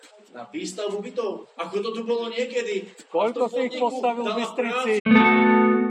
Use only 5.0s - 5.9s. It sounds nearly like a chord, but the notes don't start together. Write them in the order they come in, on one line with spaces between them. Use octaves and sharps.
A3 B3 A4 F#4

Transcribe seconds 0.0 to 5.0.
na výstavbu bytov. Ako to tu bolo niekedy. Koľko si ich postavil v Bystrici?